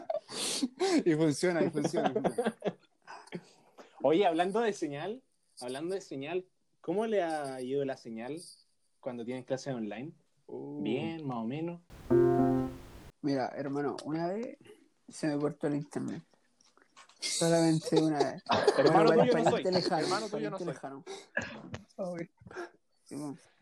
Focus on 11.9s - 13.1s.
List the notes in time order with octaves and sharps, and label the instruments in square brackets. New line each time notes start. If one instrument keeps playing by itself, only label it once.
[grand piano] C3 [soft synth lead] F4
[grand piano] C4